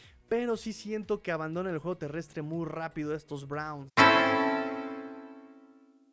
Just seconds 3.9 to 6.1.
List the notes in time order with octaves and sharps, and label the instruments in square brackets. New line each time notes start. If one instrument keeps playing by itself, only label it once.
[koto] C4 C#4 E4 A4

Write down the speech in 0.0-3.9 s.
Pero sí siento que abandonan el juego terrestre muy rápido estos Browns.